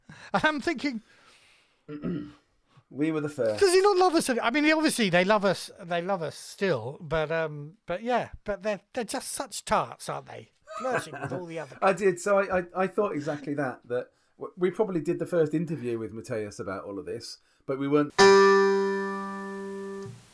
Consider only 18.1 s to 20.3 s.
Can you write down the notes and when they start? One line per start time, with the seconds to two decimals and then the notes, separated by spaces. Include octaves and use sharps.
18.19 G3 D4 G4 G5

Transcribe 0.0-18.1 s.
I'm thinking. We were the first. Does he not love us? I mean, obviously they love us. They love us still, but um, but yeah, but they're they're just such tarts, aren't they? flirting with all the other. I did. So I, I, I thought exactly that. That we probably did the first interview with Mateus about all of this, but we weren't